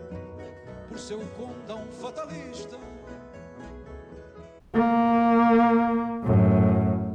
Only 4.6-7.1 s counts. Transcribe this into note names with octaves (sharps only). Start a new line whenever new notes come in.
A#3
F#2 A2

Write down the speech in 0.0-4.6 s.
por seu condão fatalista.